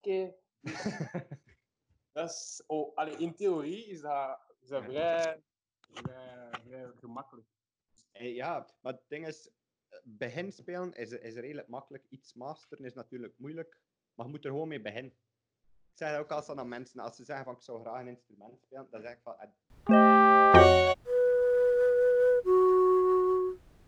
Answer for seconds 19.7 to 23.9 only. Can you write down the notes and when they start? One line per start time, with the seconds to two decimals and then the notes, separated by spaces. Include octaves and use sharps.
19.89 A3 G4 C5 D#5
20.54 F2 F#4 C#5 D#5 F#5 G5
21.06 B4
22.45 F#4